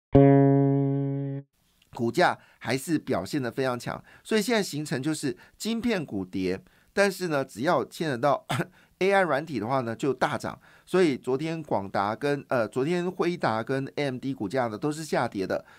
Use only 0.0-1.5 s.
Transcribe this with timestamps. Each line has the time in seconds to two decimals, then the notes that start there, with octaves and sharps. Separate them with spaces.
0.15 C#3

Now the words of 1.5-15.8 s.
股价还是表现的非常强。所以现在形成就是晶片股跌，但是呢，只要牵扯到 AI 软体的话呢，就大涨。所以昨天广达跟呃，昨天辉达跟 AMD 股价呢都是下跌的。